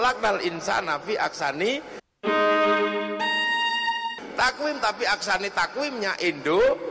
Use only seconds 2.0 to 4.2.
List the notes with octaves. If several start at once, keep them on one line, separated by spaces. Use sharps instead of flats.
G#3 D#4
A#5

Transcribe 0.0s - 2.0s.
nal insana fi aksani